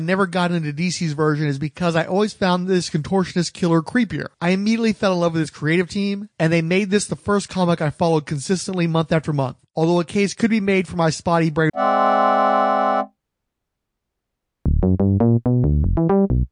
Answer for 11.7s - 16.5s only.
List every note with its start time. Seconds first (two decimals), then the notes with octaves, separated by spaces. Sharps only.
11.76 G#3 C4 D5 E5 F#5
14.66 D1
14.83 F#2
15.00 G2
15.20 A#2
15.46 B2
15.64 D2
15.84 F1
15.97 E3
16.09 G3
16.30 B1